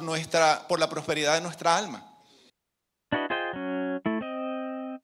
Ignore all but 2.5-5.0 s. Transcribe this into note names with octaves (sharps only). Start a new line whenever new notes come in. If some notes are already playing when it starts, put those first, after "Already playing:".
D4 E4 F#4 B4 D#5
F4 G#4 C5 D#5 G5
F#3 C#4
A3 E4
C4 D#5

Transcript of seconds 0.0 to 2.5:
nuestra, por la prosperidad de nuestra alma.